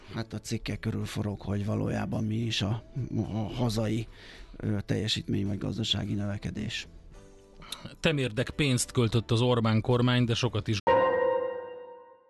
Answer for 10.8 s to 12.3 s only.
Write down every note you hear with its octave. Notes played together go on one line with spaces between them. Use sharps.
B4 C5 A#5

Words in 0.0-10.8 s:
hát a cikkek körül forog, hogy valójában mi is a, a hazai teljesítmény vagy gazdasági növekedés temérdek pénzt költött az Orbán kormány, de sokat is